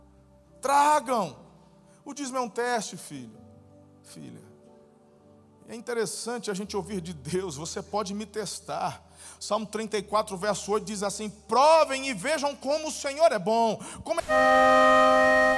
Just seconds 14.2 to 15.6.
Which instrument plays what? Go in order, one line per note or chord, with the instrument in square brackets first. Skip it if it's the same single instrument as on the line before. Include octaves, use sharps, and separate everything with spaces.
[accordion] C4 D#5